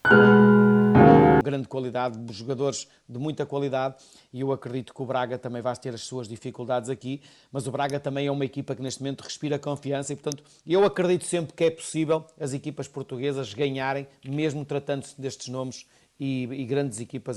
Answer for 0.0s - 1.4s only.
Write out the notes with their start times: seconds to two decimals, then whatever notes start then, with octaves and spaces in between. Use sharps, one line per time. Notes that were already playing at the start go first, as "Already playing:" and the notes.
0.05 F#6
0.11 B2 G#3 B3 F6
0.95 D#2 C#3 F#3 A#3